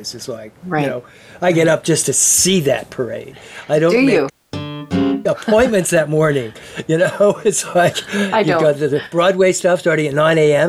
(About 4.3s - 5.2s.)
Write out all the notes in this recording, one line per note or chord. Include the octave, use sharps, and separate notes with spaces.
D3
C#3 G3 G#3 C4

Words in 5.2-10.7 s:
appointments that morning, you know. It's like I you've don't. got the, Broadway stuff starting at 9 a.m.